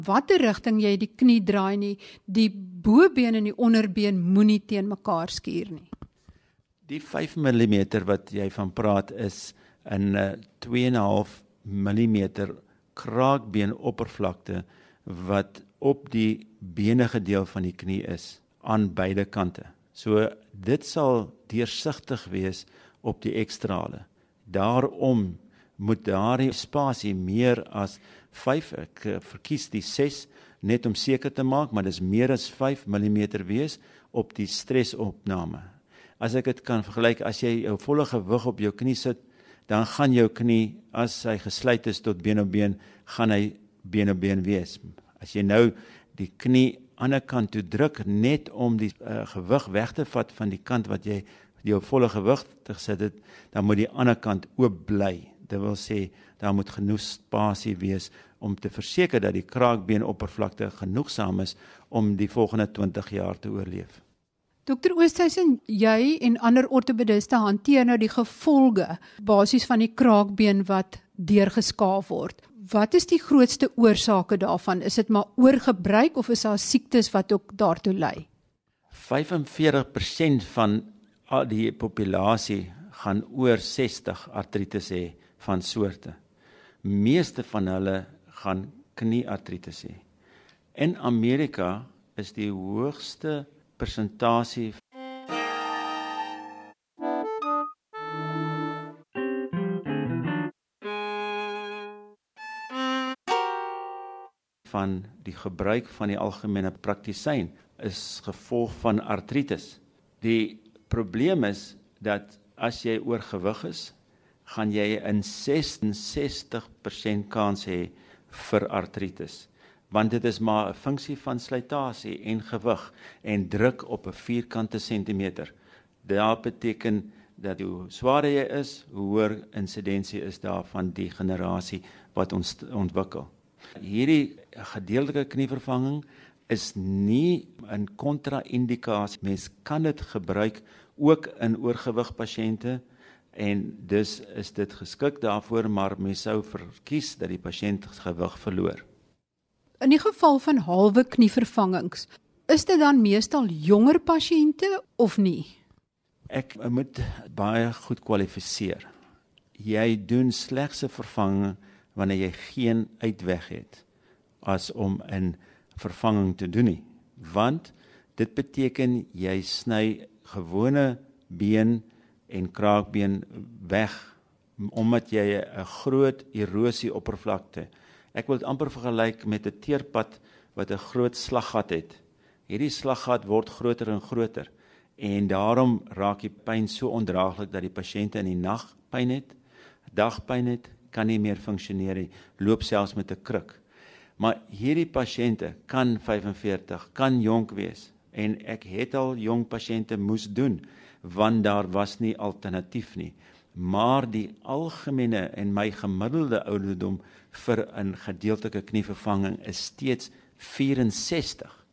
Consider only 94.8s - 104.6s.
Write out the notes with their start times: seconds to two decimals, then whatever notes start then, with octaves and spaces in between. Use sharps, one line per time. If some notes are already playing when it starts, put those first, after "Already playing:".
94.93 C4
95.29 G#2 A#3 G5 A5 A#5 D#6
97.00 B3 D4 E4
97.23 A4
97.42 D4 D#6
97.94 D#3 D4 E4 A4
99.15 C4 C#4 G4
99.53 F3 G3
99.86 D3 A3 C4 G#4
100.05 B2 E3
100.23 D#3 F3 F#3 D4
100.82 G#3 G#5
102.38 A5
102.73 C4
103.28 F#4 G4 A#4 C5